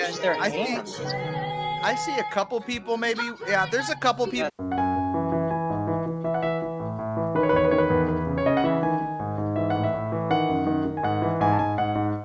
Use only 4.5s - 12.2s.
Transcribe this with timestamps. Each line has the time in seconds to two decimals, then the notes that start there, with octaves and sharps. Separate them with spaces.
4.59 F#2
4.72 F#5
4.77 F#2 G#5
4.96 F#2
5.14 E3
5.32 E3
5.51 E3 G#5
5.70 G#2
5.87 E3
6.06 E3
6.24 E3 E5
6.34 F#5
6.43 E3 E5
6.62 E3
6.80 A2
6.99 A2
7.17 E3
7.35 D#3 B4
7.43 C#5
7.49 B4
7.53 E2 C#5
7.65 B4
7.71 D#3 C#5
7.78 B4
7.90 E2
8.08 E2 B4
8.27 C#3
8.38 C#5
8.46 C#3 D#5
8.57 F#5
8.64 E3 E5
8.83 D#3 G#5
9.01 D#3
9.20 G#2
9.38 G#2
9.56 E3 E5
9.70 A2 F#5
9.84 E5
9.94 A2
10.12 E3
10.30 D#3 F#5
10.49 F#2
10.67 D#3
10.85 D#3
10.97 G#5
11.03 G#2 F#5
11.22 E3
11.41 G#2 G#5
11.53 A5
11.59 G#2 G#5
11.78 G#2 F#5
11.95 G#2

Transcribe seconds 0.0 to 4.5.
just their I see. hands. I see a couple people, maybe. Yeah, there's a couple people.